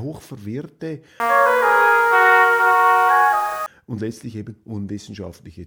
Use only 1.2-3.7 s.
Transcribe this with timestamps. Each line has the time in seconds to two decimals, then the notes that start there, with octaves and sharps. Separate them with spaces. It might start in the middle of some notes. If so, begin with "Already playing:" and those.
Already playing: A#3
1.30 C#5
1.46 B4
1.61 G#4 A#4
2.11 F#4
2.59 F#4 A#4
3.10 G#5
3.33 D#5